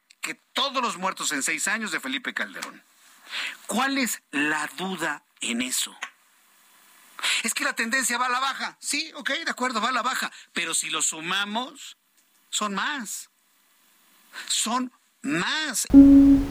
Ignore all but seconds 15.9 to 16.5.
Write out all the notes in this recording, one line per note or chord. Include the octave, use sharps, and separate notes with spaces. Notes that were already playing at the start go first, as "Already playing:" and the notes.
C#4